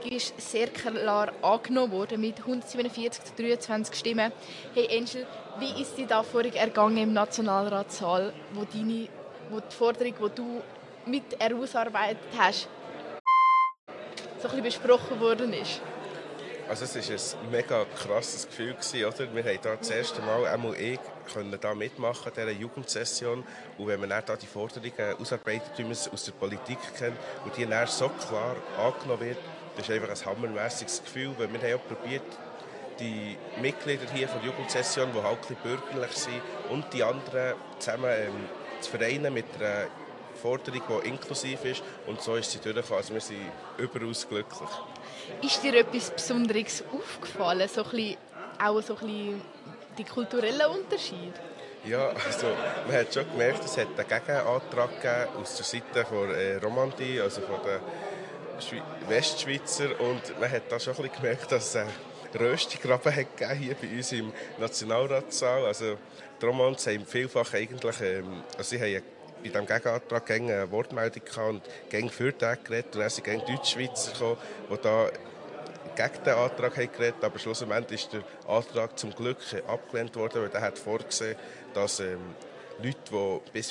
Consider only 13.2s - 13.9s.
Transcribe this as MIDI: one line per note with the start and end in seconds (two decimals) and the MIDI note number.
13.27 13.65 84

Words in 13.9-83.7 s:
so ein besprochen worden ist? Also es war ein mega krasses Gefühl, oder? Wir haben da das erste Mal, einmal ich, können da mitmachen dieser Jugendsession. Und wenn man dann da die Forderungen ausarbeitet, wie man es aus der Politik kennt, und die dann so klar angenommen wird, das ist einfach ein hammermäßiges Gefühl, weil wir haben auch probiert, die Mitglieder hier von der Jugendsession, die halt ein bürgerlich sind, und die anderen zusammen ähm, zu vereinen mit einer Forderung, die inklusiv ist. Und so ist sie durchgekommen. Also wir sind überaus glücklich. Ist dir etwas Besonderes aufgefallen? So ein bisschen, auch so ein bisschen die kulturellen Unterschiede? Ja, also man hat schon gemerkt, es hat einen Gegenantrag gegeben aus der Seite von äh, Romandie, also von den Schwe Westschweizer und man hat da schon ein bisschen gemerkt, dass es einen Röstigraben hat gegeben hier bei uns im Nationalratssaal. Also die Romands haben vielfach eigentlich, ähm, also sie haben bei diesem Gegenantrag eine Wortmeldung gehabt und gegen für den geredet und dann sind gegen Deutschschweizer gekommen, die da gegen den Antrag geredet aber schlussendlich ist der Antrag zum Glück abgelehnt worden, weil der hat vorgesehen, dass ähm, Leute, die bis